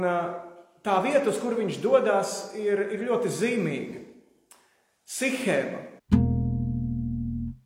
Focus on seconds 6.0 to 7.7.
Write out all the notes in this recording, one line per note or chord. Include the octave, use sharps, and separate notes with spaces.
E1 A#3